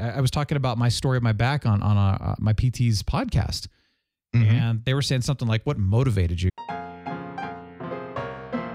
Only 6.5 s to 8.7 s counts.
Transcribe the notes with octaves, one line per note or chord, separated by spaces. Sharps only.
A#5
F2 F5 G#5
C#3 F3 F5 G#5
G5
F2 F5 G#5
C3 F3
G#4 C5
C2 A#4 C#5
A#2 F3 C5 E5